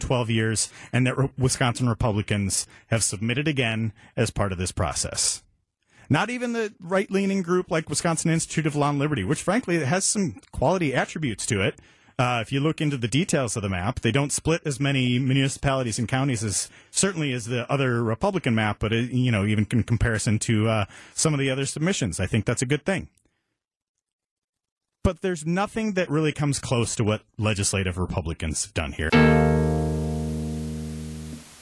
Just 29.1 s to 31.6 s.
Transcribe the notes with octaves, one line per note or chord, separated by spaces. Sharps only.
D#2 A#3 A4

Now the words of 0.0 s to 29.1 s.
12 years and that re- Wisconsin Republicans have submitted again as part of this process. Not even the right leaning group like Wisconsin Institute of Law and Liberty, which frankly has some quality attributes to it. Uh, if you look into the details of the map, they don't split as many municipalities and counties as certainly as the other Republican map, but it, you know, even in comparison to uh, some of the other submissions, I think that's a good thing but there's nothing that really comes close to what legislative Republicans have done here.